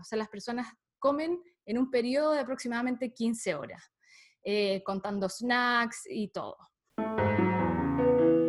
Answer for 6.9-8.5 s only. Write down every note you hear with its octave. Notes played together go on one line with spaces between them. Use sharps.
A3
G#2
F#3
E2
C#3
B3
E3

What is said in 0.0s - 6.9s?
O sea, las personas comen en un periodo de aproximadamente 15 horas, eh, contando snacks y todo.